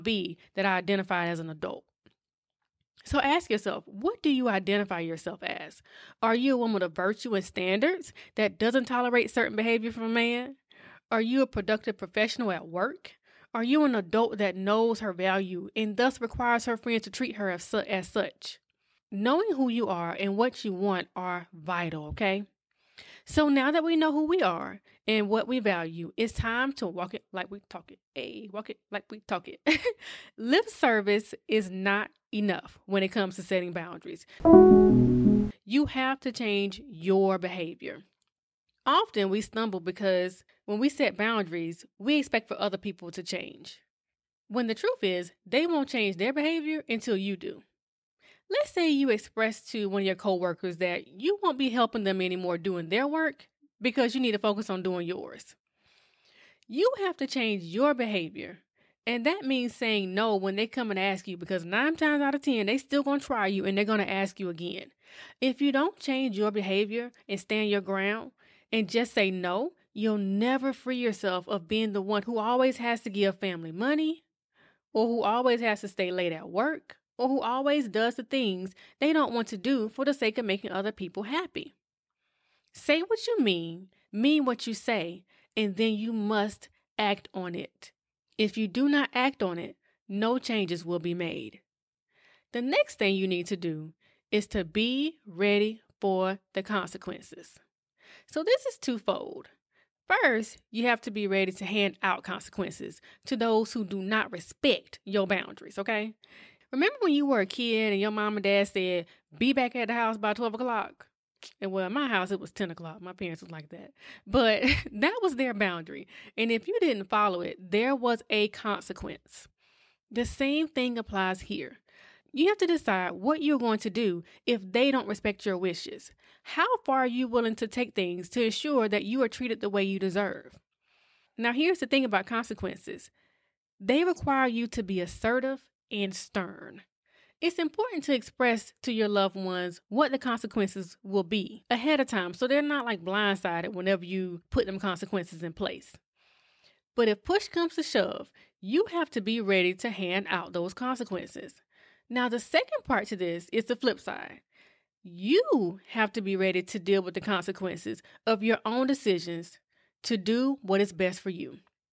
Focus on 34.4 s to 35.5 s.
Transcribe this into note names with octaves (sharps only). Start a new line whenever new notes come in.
E4
G#3 F#4
G#3
B2
B2
G#3